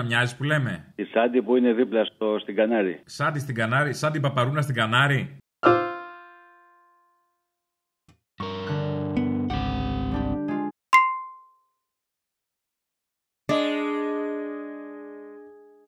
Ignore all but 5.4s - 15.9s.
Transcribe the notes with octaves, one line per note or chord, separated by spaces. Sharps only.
F4 C5 D6 E6 F6
G2 A#4 C#6
D3 F#6
B3
G#1 C#2 C4 G4 F#5
G3 D4 G4
G#3 F4
C6 C7
G#3 D4 D5 D#5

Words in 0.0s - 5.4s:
μοιάζει που λέμε; Η Σάντι που είναι δίπλα στο, στην Κανάρη. Σάντι στην Κανάρη, σαν την Παπαρούνα στην Κανάρη.